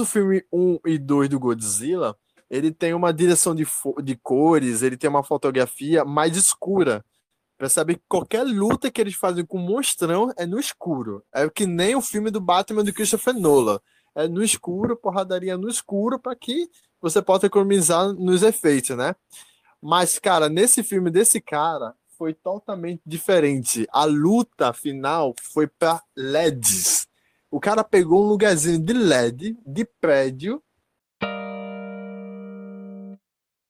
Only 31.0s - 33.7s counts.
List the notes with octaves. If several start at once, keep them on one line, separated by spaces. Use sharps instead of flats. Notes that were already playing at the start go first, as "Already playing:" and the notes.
G3 A#4 D5 D#5 F5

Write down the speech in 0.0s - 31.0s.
filme 1 e 2 do Godzilla, ele tem uma direção de, de cores, ele tem uma fotografia mais escura. Percebe que qualquer luta que eles fazem com o monstrão é no escuro. É que nem o filme do Batman do Christopher Nolan. É no escuro, porradaria no escuro, para que você possa economizar nos efeitos, né? Mas, cara, nesse filme desse cara foi totalmente diferente. A luta final foi para LEDs. O cara pegou um lugarzinho de LED, de prédio,